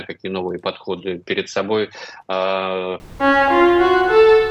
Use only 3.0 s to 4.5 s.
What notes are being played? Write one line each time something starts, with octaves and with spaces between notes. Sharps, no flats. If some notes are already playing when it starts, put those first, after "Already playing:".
C#4
F4
F#4
A4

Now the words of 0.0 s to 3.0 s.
какие новые подходы перед собой, э,